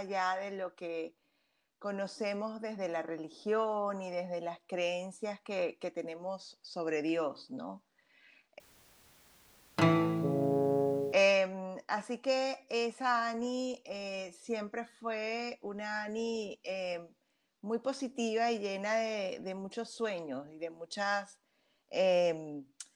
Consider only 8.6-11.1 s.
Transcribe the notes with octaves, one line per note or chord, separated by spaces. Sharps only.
A2 E3
C#3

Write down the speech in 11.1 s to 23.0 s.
así que esa Ani eh, siempre fue una Ani muy positiva y llena de, muchos sueños y de muchas, em,